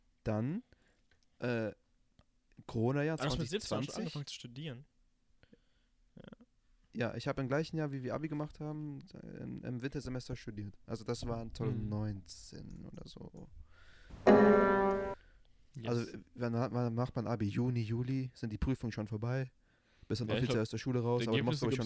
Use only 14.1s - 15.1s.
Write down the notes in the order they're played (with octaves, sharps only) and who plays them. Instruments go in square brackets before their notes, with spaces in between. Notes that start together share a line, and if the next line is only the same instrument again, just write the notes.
[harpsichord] B2 G#3 [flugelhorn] G3